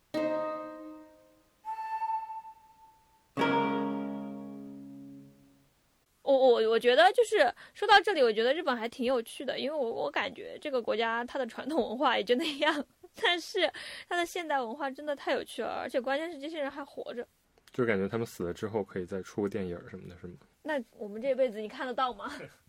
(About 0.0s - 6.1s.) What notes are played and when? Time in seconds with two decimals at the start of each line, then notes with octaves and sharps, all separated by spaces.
0.14 D#4 C5
1.66 A5
3.37 C#3 G#3 A#4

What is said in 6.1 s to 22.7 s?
我我我觉得就是说到这里，我觉得日本还挺有趣的，因为我我感觉这个国家它的传统文化也就那样，但是它的现代文化真的太有趣了，而且关键是这些人还活着。就感觉他们死了之后可以再出个电影什么的，是吗？那我们这辈子你看得到吗？